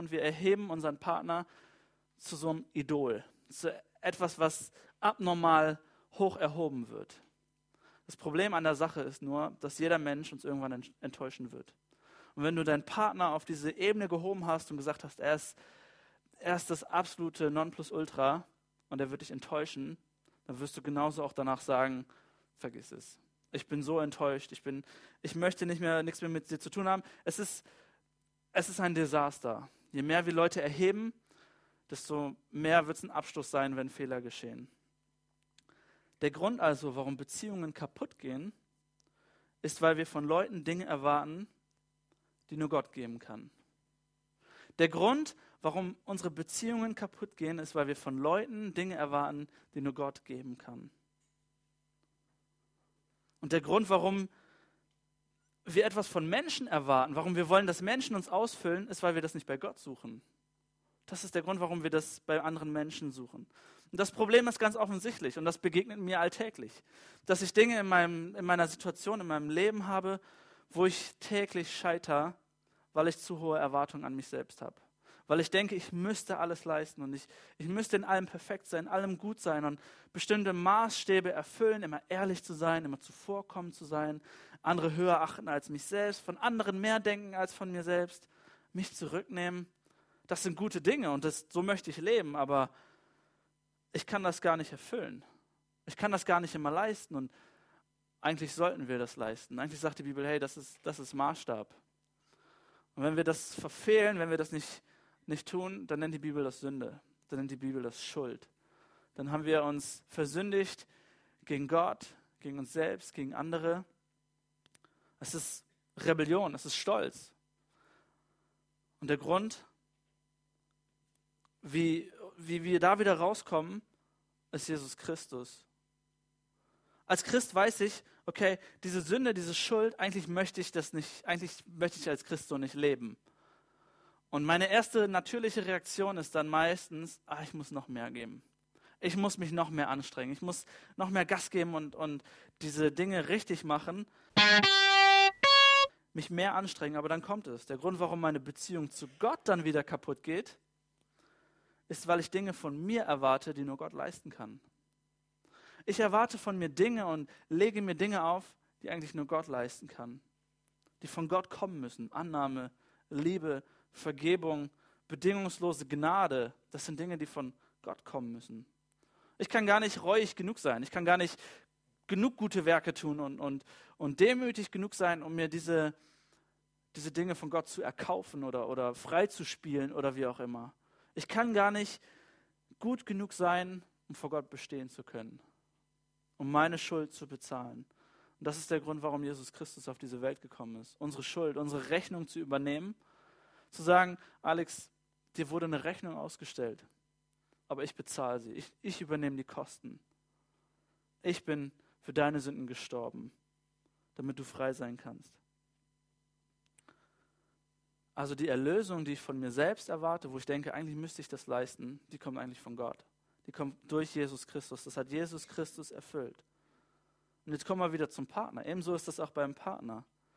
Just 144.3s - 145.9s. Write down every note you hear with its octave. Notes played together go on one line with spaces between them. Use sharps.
G#3
G4
C#5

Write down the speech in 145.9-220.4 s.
mich mehr anstrengen. Aber dann kommt es. Der Grund, warum meine Beziehung zu Gott dann wieder kaputt geht, ist, weil ich Dinge von mir erwarte, die nur Gott leisten kann. Ich erwarte von mir Dinge und lege mir Dinge auf, die eigentlich nur Gott leisten kann, die von Gott kommen müssen. Annahme, Liebe, Vergebung, bedingungslose Gnade, das sind Dinge, die von Gott kommen müssen. Ich kann gar nicht reuig genug sein, ich kann gar nicht genug gute Werke tun und, und, und demütig genug sein, um mir diese, diese Dinge von Gott zu erkaufen oder, oder freizuspielen oder wie auch immer. Ich kann gar nicht gut genug sein, um vor Gott bestehen zu können, um meine Schuld zu bezahlen. Und das ist der Grund, warum Jesus Christus auf diese Welt gekommen ist. Unsere Schuld, unsere Rechnung zu übernehmen. Zu sagen, Alex, dir wurde eine Rechnung ausgestellt, aber ich bezahle sie. Ich, ich übernehme die Kosten. Ich bin für deine Sünden gestorben, damit du frei sein kannst. Also die Erlösung, die ich von mir selbst erwarte, wo ich denke, eigentlich müsste ich das leisten, die kommt eigentlich von Gott. Die kommt durch Jesus Christus. Das hat Jesus Christus erfüllt. Und jetzt kommen wir wieder zum Partner. Ebenso ist das auch beim Partner.